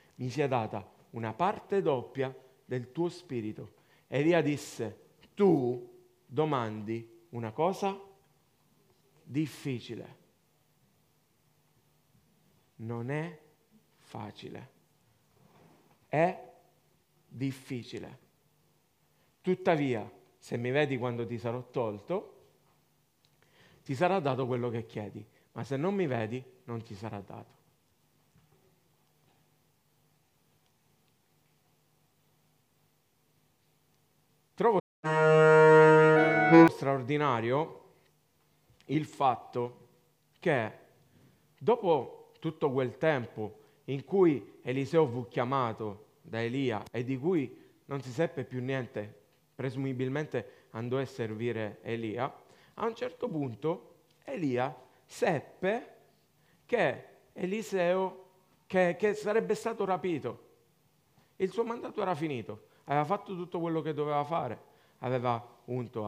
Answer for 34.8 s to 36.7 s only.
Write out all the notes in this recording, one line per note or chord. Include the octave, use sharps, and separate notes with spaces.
D#3
A2 E5 F#5
E3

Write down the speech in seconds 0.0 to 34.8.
mi sia data una parte doppia del tuo spirito. Elia disse, tu domandi una cosa difficile. Non è facile. È difficile. Tuttavia, se mi vedi quando ti sarò tolto, ti sarà dato quello che chiedi, ma se non mi vedi, non ti sarà dato. Trovo